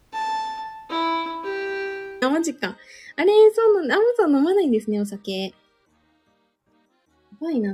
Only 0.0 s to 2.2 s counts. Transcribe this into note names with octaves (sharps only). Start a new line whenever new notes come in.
A5
E4
G4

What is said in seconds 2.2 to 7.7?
あ、マジか。あれ、そうなんだ。アマさん飲まないんですね、お酒。やばいな。